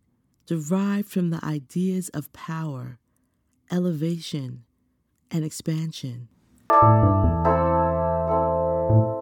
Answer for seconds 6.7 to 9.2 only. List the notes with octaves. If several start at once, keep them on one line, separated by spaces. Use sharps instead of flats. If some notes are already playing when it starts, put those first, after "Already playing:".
Already playing: E4 A4 D5
A2
G2
E2
C4 E4 A4
C4 E4 A4
A2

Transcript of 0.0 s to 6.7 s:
derived from the ideas of power, elevation, and expansion.